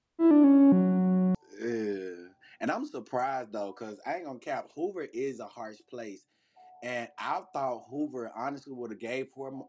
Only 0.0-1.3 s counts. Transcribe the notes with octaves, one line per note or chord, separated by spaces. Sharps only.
E4
D4
C#4
F#3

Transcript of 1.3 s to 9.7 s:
Uh. And I'm surprised though, cause I ain't gonna cap. Hoover is a harsh place, and I thought Hoover honestly would have gave her